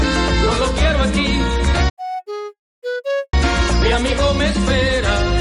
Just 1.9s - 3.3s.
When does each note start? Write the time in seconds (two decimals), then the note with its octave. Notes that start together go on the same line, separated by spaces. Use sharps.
1.99 F#5
2.27 G#4
2.84 B4
3.05 C#5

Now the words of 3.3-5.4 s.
mi amigo me espera,